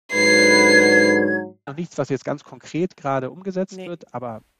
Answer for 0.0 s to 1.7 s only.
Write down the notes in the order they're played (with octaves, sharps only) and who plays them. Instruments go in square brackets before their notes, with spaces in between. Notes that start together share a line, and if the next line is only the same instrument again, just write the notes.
[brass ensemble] G#2 D3 F#3 [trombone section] B4 [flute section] G#6 [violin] C7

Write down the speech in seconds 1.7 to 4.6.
noch nichts, was jetzt ganz konkret gerade umgesetzt nee. wird, aber